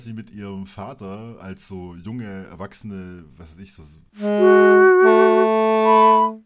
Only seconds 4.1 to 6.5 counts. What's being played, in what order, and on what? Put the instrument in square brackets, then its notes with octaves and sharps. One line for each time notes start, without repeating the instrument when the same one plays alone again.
[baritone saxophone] G#3
[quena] F#4
[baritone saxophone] A3
[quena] B5